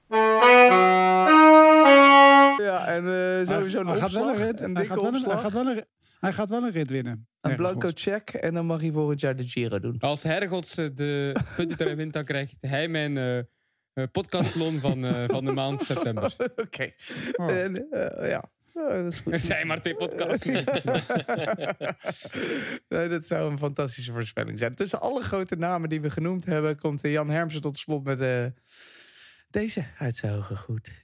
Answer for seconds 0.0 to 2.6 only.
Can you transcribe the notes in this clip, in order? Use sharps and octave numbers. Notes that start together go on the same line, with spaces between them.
A3
B3
F#3
D#4
C#4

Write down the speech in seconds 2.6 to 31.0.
Ja, en eh, sowieso een hij gaat wel opslag. een rit. Een hij, gaat wel een, hij, opslag. gaat wel een, rit- hij gaat wel een rit winnen. Een blanco check. En dan mag hij volgend jaar de Giro doen. Als Hergots eh, de punten wint, dan krijgt hij mijn eh eh, podcastsalon van, eh, van de maand september. Oké. Oh. En, eh, ja. Ja, dat is goed. Zijn maar twee podcasts. nee, dat zou een fantastische voorspelling zijn. Tussen alle grote namen die we genoemd hebben, komt eh, Jan Hermsen tot slot met eh, deze uit zijn ogen goed.